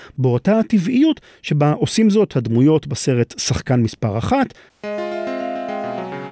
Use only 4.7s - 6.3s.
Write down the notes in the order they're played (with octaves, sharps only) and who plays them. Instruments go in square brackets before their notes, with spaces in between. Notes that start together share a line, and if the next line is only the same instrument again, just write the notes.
[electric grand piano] G#3 [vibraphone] D#5
[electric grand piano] F4
[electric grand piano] F4 [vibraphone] E5
[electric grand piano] C4
[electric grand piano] C4 [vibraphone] F5
[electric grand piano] C4
[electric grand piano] G#3 [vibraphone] G5
[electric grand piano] B2
[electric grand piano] F#3 [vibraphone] G#5
[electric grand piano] C#3